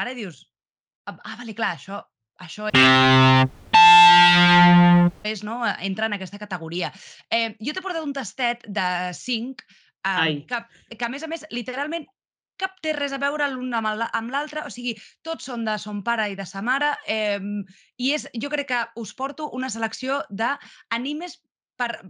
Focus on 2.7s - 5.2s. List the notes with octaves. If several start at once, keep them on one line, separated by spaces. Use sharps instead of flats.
C3
F3 A5